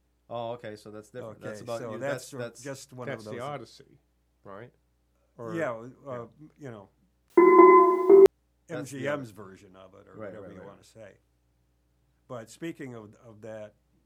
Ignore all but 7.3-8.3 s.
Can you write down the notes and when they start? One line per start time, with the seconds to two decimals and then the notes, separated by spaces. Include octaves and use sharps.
7.37 F#4
7.58 F#4
8.10 G4